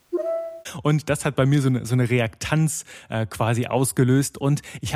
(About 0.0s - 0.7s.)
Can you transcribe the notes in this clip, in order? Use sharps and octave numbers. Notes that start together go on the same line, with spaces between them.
F4
D#5
E5